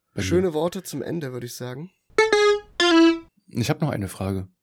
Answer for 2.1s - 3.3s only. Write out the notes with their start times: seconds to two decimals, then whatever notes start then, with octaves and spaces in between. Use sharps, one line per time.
2.18 A4
2.32 G#4
2.80 F4
2.91 E4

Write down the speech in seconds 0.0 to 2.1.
Schöne Worte zum Ende, würde ich sagen.